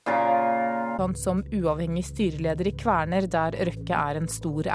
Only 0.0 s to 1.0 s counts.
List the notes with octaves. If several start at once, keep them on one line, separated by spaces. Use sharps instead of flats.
A#2 C#3 F4 A#4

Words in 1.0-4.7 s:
han som uavhengig styreleder i Kverner, der Røkke er en stor